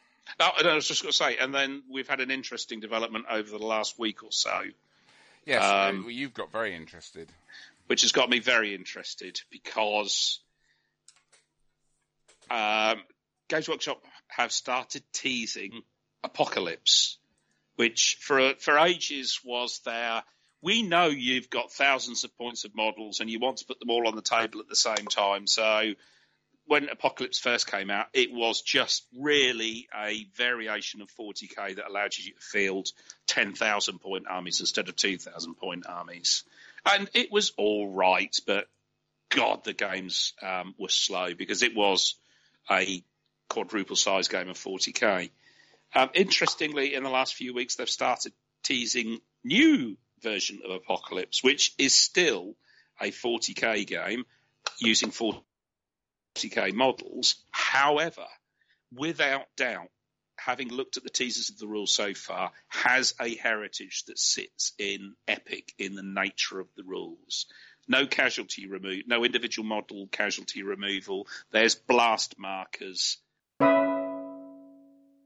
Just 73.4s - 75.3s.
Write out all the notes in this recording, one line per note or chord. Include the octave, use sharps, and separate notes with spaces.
C#4 B4 E5 B5 D#6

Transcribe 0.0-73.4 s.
Oh, and I was just going to say, and then we've had an interesting development over the last week or so, Yes, um, you've got very interested. which has got me very interested because um, Games Workshop have started teasing Apocalypse, which for for ages was there. We know you've got thousands of points of models and you want to put them all on the table at the same time. So when Apocalypse first came out, it was just really a variation of 40k that allowed you to field 10,000 point armies instead of 2,000 point armies. And it was all right, but God, the games um, were slow because it was a quadruple size game of 40k. Um, interestingly, in the last few weeks, they've started teasing new version of Apocalypse, which is still a 40k game using 40k models. However, without doubt, having looked at the teasers of the rules so far, has a heritage that sits in Epic in the nature of the rules. No casualty removal, no individual model casualty removal. There's blast markers.